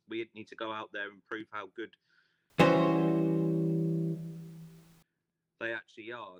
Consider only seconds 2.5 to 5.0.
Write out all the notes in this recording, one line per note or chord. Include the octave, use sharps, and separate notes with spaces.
E3 G3 C#4 F#4 C5